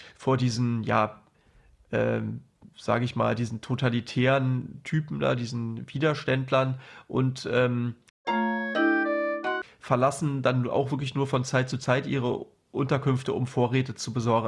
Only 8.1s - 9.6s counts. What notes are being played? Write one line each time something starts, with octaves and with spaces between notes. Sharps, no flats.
A3 F4 C#5 F5 A#5
D4 E4 G4 A4 D#5
D5
F#4 D#5 F#5 C6